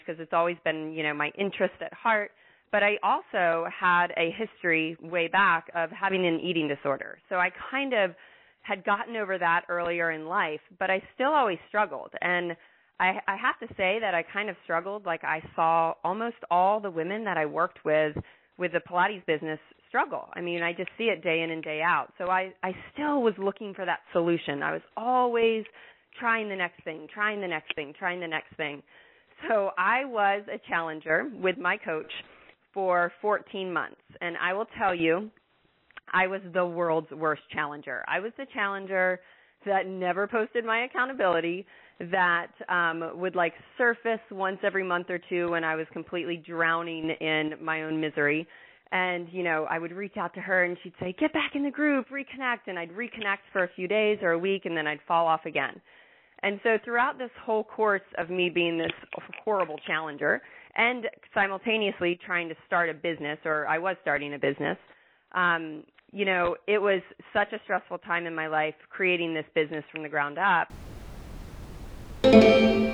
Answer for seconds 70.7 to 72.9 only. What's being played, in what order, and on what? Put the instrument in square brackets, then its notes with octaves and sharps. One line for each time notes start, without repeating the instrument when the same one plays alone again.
[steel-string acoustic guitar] C4
A3
G4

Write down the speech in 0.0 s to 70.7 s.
because it's always been you know my interest at heart. But I also had a history way back of having an eating disorder. So I kind of had gotten over that earlier in life, but I still always struggled. And I, I have to say that I kind of struggled. Like I saw almost all the women that I worked with with the Pilates business struggle. I mean, I just see it day in and day out. So I, I still was looking for that solution. I was always trying the next thing, trying the next thing, trying the next thing. So I was a challenger with my coach for 14 months. And I will tell you, I was the world's worst challenger. I was the challenger that never posted my accountability, that um, would like surface once every month or two when I was completely drowning in my own misery. And, you know, I would reach out to her and she'd say, get back in the group, reconnect. And I'd reconnect for a few days or a week and then I'd fall off again. And so throughout this whole course of me being this horrible challenger and simultaneously trying to start a business, or I was starting a business, um, you know, it was such a stressful time in my life creating this business from the ground up.